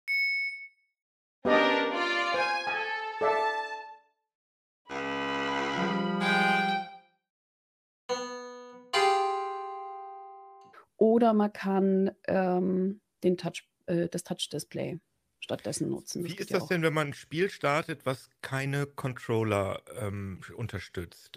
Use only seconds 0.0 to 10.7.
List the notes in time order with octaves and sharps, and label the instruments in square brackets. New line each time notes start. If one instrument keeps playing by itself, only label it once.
[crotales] C#7
[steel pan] B3 G4 D#5 [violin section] C#4 D4 A#4
[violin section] F4 D5
[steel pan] C5 [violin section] G#5
[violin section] A4 [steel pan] G#5
[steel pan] A4 D5 E5 [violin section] A5
[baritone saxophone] C#2 [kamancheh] B5
[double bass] F3 G3
[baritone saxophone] G#3 [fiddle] G5
[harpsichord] B3
F4 G4 G#4 B5 C6 D6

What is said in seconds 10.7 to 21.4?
oder man kann ähm, den Touch, äh, das Touch-Display stattdessen nutzen. Wie ist das auch. denn, wenn man ein Spiel startet, was keine Controller ähm, unterstützt?